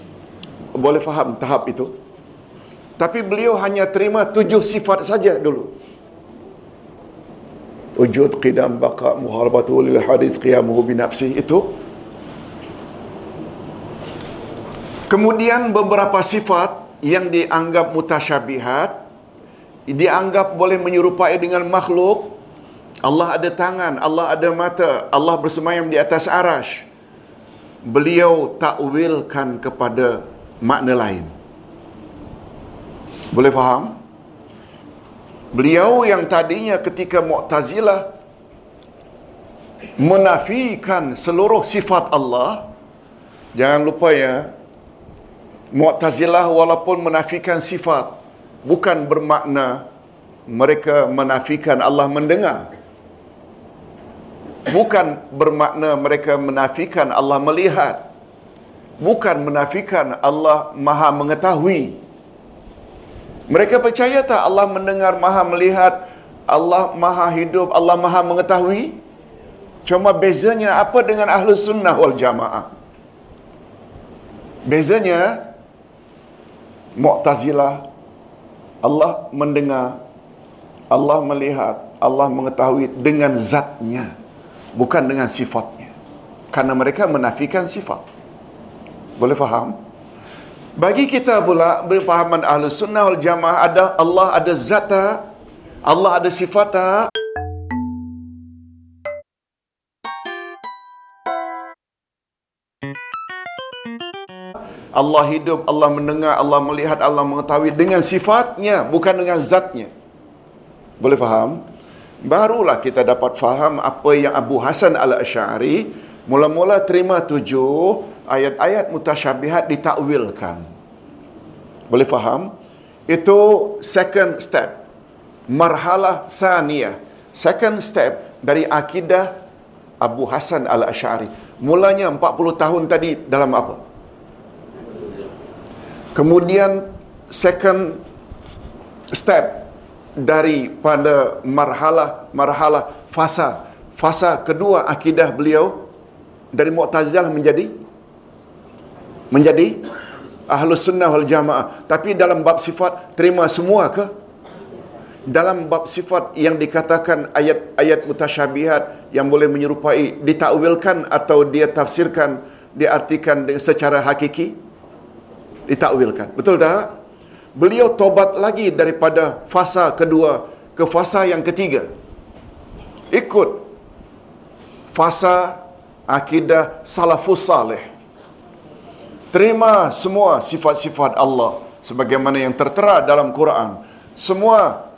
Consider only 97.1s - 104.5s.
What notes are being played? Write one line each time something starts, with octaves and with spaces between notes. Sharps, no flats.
A4
F2
B3
D5
G5 A#5 C#6
F4 G4
B5
E4 C5 F#5 B5
C#3
B4
E6
F#4
F5
C5
B4
A#3
F4
G4
F#3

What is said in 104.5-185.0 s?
Allah hidup, Allah mendengar, Allah melihat, Allah mengetahui dengan sifatnya, bukan dengan zatnya. Boleh faham? Barulah kita dapat faham apa yang Abu Hasan al-Ash'ari mula-mula terima tujuh ayat-ayat mutasyabihat ditakwilkan. Boleh faham? Itu second step. Marhalah saniyah second step dari akidah Abu Hasan al-Ash'ari. Mulanya 40 tahun tadi dalam apa? Kemudian second step daripada marhalah marhalah fasa. Fasa kedua akidah beliau dari Mu'tazilah menjadi? Menjadi? Ahlus Sunnah wal Jamaah. Tapi dalam bab sifat terima semua ke dalam bab sifat yang dikatakan ayat-ayat mutasyabihat yang boleh menyerupai ditakwilkan atau dia tafsirkan diartikan secara hakiki? Ditakwilkan. Betul tak? Beliau tobat lagi daripada fasa kedua ke fasa yang ketiga. Ikut. Fasa akidah salafus salih terima semua sifat-sifat Allah sebagaimana yang tertera dalam Quran. Semua